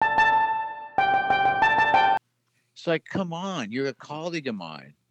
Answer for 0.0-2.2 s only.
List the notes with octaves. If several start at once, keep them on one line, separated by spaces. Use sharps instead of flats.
A5
A5
G5
G5
G5
G5
A5
A5
G5